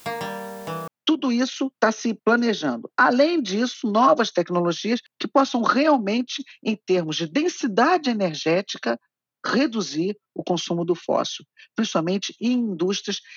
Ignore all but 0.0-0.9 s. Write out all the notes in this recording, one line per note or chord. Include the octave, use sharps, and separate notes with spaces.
A#3
G3
E3